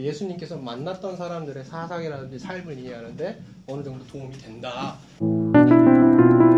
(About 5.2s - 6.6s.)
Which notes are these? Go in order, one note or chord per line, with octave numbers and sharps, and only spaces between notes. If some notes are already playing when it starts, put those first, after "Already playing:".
Already playing: A2 E3
B2 D4
E4
C4
E4
B2 F4
E4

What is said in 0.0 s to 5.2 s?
예수님께서 만났던 사람들의 사상이라든지 삶을 이해하는데 어느 정도 도움이 된다.